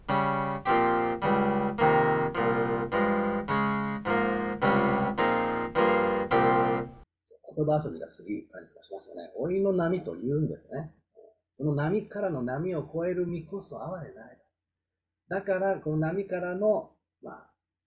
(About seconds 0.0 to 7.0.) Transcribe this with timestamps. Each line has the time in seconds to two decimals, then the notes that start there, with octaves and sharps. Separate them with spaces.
0.09 C#3 G3 C#4
0.66 A#2 F3 C4 G4
1.22 C#2 C#3 G3
1.78 F2 C3 D#3 A#3
2.35 C2 A#2 F3
2.92 G2 F3 G#3
3.48 C#3 G#3 C#4 G#4
4.05 G#2 F3 A#3
4.62 C#2 C3 G3 C#4 F4
5.18 A#2 F3 C4 D#4 G#4
5.75 G2 F3 A#3 F4 G#4
6.31 C2 A#2 F3 C4 G4